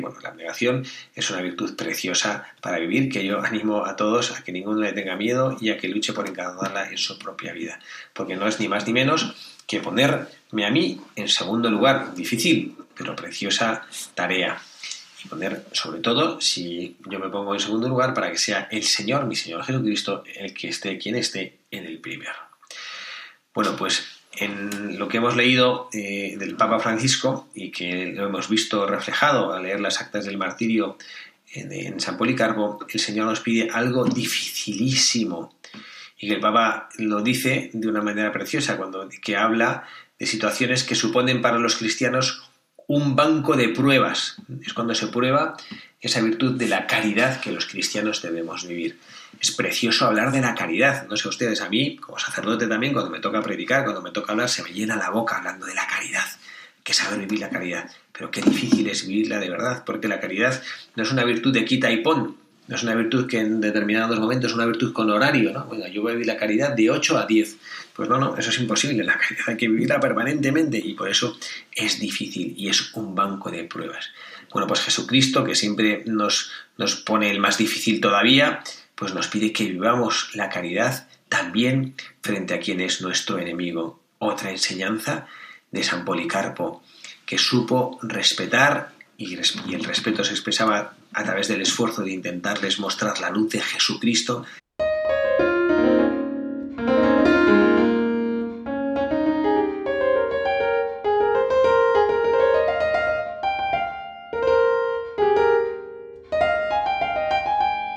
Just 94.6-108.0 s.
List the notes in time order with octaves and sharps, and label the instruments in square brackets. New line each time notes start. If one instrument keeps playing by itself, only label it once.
[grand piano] D#5
D#5
C#5
C5
F4
D#4
A#3
C4
C#4
A#3
C4
D#4
C#4
D#4
F4
D#4
G#3
A#3
A#3
C#4
C#4
D#4
D#4
G#4
G4
C#5
C5
A#4
C#5
G5
A#4
G#4
A#4
C5
C5
A#4
G#4
A#4
A#4
C5
C#5
D#5
F5
D#5
F5
D#5
G5
G5
F5
A#4
C5
A#4
G#4
G4
A#4
D#5
F5
G#5
G5
F5
D#5
G5
G#5
G5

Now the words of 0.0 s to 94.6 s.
Bueno, la abnegación es una virtud preciosa para vivir, que yo animo a todos a que ninguno le tenga miedo y a que luche por encarnarla en su propia vida, porque no es ni más ni menos que ponerme a mí en segundo lugar. Difícil, pero preciosa tarea. Y poner, sobre todo, si yo me pongo en segundo lugar, para que sea el Señor, mi Señor Jesucristo, el que esté, quien esté en el primero. Bueno, pues en lo que hemos leído eh, del Papa Francisco y que lo hemos visto reflejado al leer las actas del martirio en, en San Policarpo, el Señor nos pide algo dificilísimo y que el Papa lo dice de una manera preciosa cuando que habla de situaciones que suponen para los cristianos un banco de pruebas. Es cuando se prueba esa virtud de la caridad que los cristianos debemos vivir. Es precioso hablar de la caridad. No sé ustedes, a mí, como sacerdote también, cuando me toca predicar, cuando me toca hablar, se me llena la boca hablando de la caridad. Que saber vivir la caridad. Pero qué difícil es vivirla de verdad, porque la caridad no es una virtud de quita y pon, no es una virtud que en determinados momentos es una virtud con horario, ¿no? Bueno, yo voy a vivir la caridad de 8 a 10. Pues no, no, eso es imposible. La caridad hay que vivirla permanentemente y por eso es difícil y es un banco de pruebas. Bueno, pues Jesucristo, que siempre nos, nos pone el más difícil todavía, pues nos pide que vivamos la caridad también frente a quien es nuestro enemigo. Otra enseñanza de San Policarpo, que supo respetar y, el respeto se expresaba a través del esfuerzo de intentarles mostrar la luz de Jesucristo,